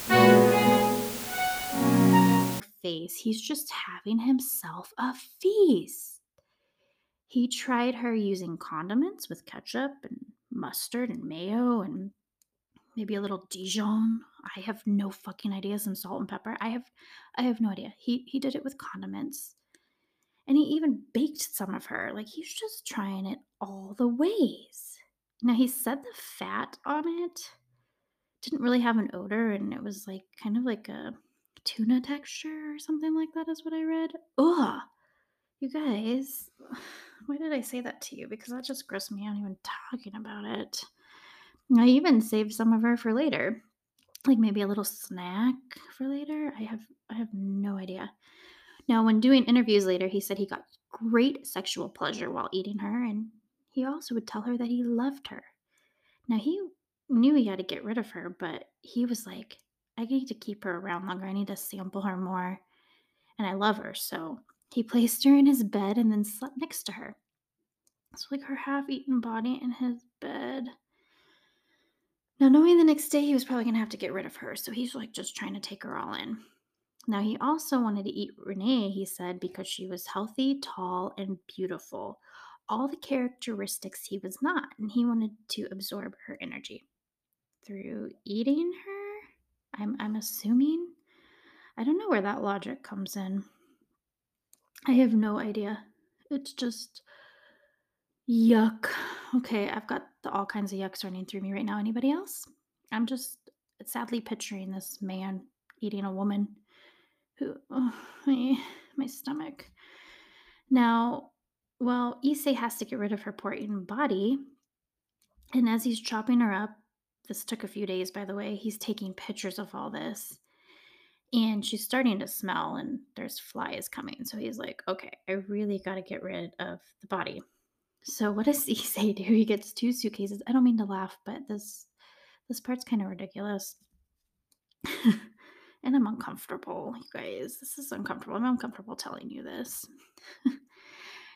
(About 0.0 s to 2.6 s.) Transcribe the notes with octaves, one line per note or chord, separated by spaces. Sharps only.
A#2 G#3 B3 F#4
G#4
F#5
B2 F#3 A#3 C#4
A#5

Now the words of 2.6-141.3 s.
face. He's just having himself a feast. He tried her using condiments with ketchup and mustard and mayo and maybe a little Dijon. I have no fucking idea. Some salt and pepper. I have I have no idea. He he did it with condiments. And he even baked some of her. Like he's just trying it all the ways. Now he said the fat on it didn't really have an odor and it was like kind of like a tuna texture or something like that is what I read. Ugh. You guys, why did I say that to you? Because that just grossed me out even talking about it. I even saved some of her for later. Like maybe a little snack for later. I have I have no idea. Now, when doing interviews later, he said he got great sexual pleasure while eating her, and he also would tell her that he loved her. Now, he knew he had to get rid of her, but he was like, I need to keep her around longer. I need to sample her more. And I love her, so he placed her in his bed and then slept next to her. It's like her half eaten body in his bed. Now, knowing the next day he was probably going to have to get rid of her, so he's like just trying to take her all in. Now, he also wanted to eat Renee, he said, because she was healthy, tall, and beautiful. All the characteristics he was not, and he wanted to absorb her energy. Through eating her? I'm, I'm assuming? I don't know where that logic comes in. I have no idea. It's just yuck. Okay, I've got the, all kinds of yucks running through me right now. Anybody else? I'm just sadly picturing this man eating a woman who, oh, my, my stomach. Now, well, Issei has to get rid of her poor eaten body. And as he's chopping her up, this took a few days, by the way. He's taking pictures of all this. And she's starting to smell, and there's flies coming. So he's like, okay, I really got to get rid of the body. So what does say do? He gets two suitcases. I don't mean to laugh, but this this part's kind of ridiculous. and I'm uncomfortable, you guys. This is uncomfortable. I'm uncomfortable telling you this.